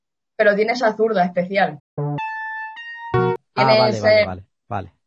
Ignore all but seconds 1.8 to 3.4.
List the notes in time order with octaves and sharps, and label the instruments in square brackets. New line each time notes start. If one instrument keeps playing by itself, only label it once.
[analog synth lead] D3
A5
A#5
[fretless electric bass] B2 F3 [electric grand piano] F#4 [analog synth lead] A#4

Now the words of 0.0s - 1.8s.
pero tiene esa zurda especial.